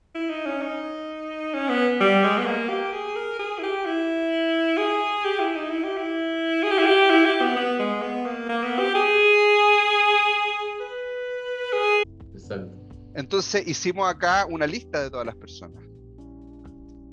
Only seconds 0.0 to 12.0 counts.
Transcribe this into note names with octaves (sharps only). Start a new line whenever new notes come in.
E4
D#4
C#4
D#4
C#4
B3
G3
G#3
B3
A#3
G4
G#4
A#4
G#4
E4
G4
E4
G#4
G4
E4
D#4
E4
G4
E4
G#4
G4
E4
G4
E4
G4
B3
B3
G#3
B3
A#3
A#3
B3
G4
G#4
B4
G#4